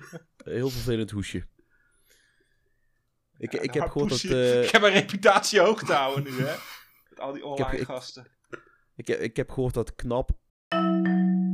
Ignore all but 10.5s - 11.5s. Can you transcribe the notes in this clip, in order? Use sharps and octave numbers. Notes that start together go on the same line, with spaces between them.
F#3 E4 E5
F#3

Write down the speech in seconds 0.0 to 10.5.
Heel vervelend hoesje. Ik, ik heb gehoord dat... Eh, Ik heb mijn reputatie hoog te houden nu, hè. Met al die online ik- gasten. ik, heb- ik heb gehoord dat Knap